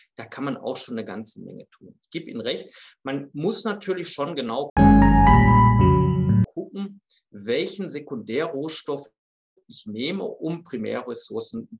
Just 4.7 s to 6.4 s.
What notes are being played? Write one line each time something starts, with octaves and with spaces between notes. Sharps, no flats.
G1 F#2 D#3 G#3 C#4 G#5
A#5
B1 A#2 G3 B5
F2 C#3 F#3
A2